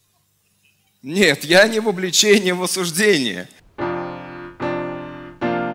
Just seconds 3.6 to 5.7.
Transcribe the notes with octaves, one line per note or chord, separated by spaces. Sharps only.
F2 C3 F3 D4
F2 C3 F3 D4
C3 F3 A#3 D4 F4